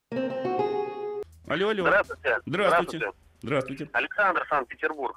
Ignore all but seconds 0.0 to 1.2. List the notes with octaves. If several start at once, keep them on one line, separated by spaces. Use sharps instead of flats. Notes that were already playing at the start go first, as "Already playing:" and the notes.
A#3
C4
C4
F#4
G#4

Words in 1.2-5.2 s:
Алло, алло. Здравствуйте. Здравствуйте. Здравствуйте. Александр, Санкт-Петербург.